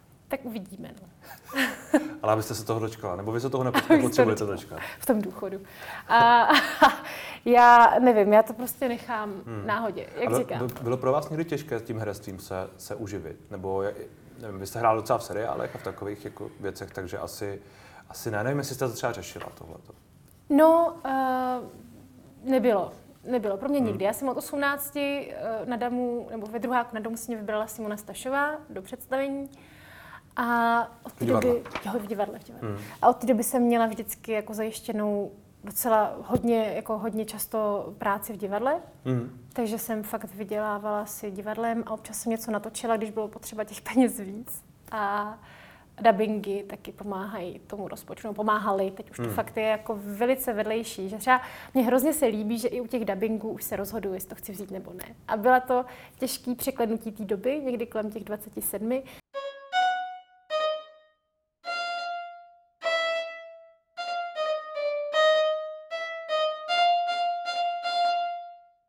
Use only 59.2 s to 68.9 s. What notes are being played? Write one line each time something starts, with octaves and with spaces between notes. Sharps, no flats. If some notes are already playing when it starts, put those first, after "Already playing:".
C#5
F#5
D#5
F5
E5
F5
D#5
D5
D#5
E5
D#5
F5
F5
F5
F5